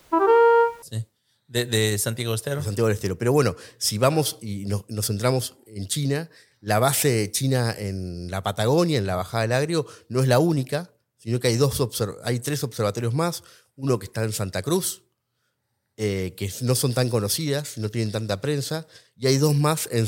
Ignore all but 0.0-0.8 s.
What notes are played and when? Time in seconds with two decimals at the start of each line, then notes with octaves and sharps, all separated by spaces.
0.13 E4
0.20 G4
0.27 A#4